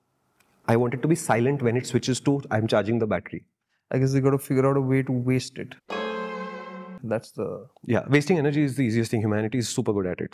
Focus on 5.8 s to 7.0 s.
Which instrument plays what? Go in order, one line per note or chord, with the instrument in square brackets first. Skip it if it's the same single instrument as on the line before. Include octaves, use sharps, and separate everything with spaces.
[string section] F#3 [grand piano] A3 D#7 [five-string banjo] G#4 C#5 [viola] C5